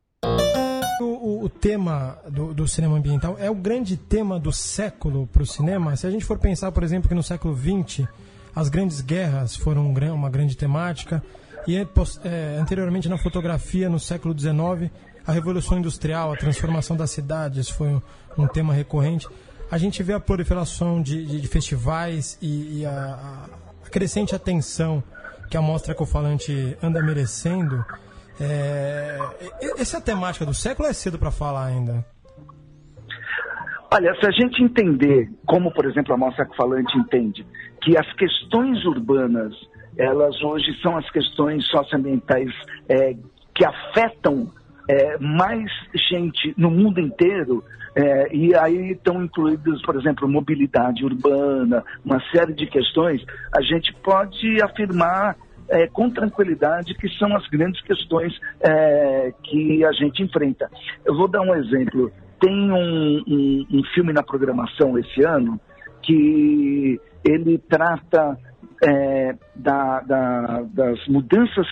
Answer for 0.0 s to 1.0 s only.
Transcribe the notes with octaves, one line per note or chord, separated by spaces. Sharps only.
A#1
D5
C4
F#5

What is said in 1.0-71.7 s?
o, o, o tema do, do, cinema ambiental é o grande tema do século para o cinema? Se a gente for pensar, por exemplo, que no século XX as grandes guerras foram uma grande temática, e é, é, anteriormente na fotografia, no século XIX, a revolução industrial, a transformação das cidades foi um, tema recorrente. A gente vê a proliferação de, de, de festivais e, e a, a, crescente atenção que a mostra ecofalante anda merecendo. É, essa é a temática do século é cedo para falar ainda? Olha, se a gente entender, como por exemplo a Mostra Falante entende, que as questões urbanas, elas hoje são as questões socioambientais é, que afetam é, mais gente no mundo inteiro, é, e aí estão incluídas, por exemplo, mobilidade urbana, uma série de questões, a gente pode afirmar é, com tranquilidade que são as grandes questões é, que a gente enfrenta. Eu vou dar um exemplo. Tem um, um, um filme na programação esse ano que ele trata é, da, da, das mudanças